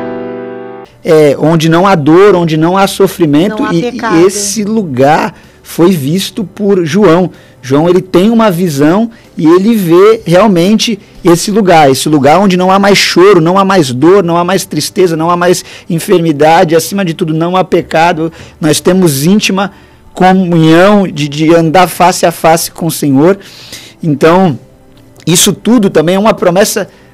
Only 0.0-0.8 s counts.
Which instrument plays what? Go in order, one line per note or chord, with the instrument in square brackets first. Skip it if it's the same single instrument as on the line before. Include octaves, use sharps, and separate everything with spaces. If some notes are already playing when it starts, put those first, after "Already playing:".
Already playing: [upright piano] B2 G3 B3 E4 G4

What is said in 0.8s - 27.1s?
é, onde não há dor, onde não há sofrimento, Não há e, e esse lugar foi visto por João. João ele tem uma visão e ele vê realmente esse lugar, esse lugar onde não há mais choro, não há mais dor, não há mais tristeza, não há mais enfermidade, acima de tudo não há pecado. Nós temos íntima comunhão de, de andar face a face com o Senhor. Então, isso tudo também é uma promessa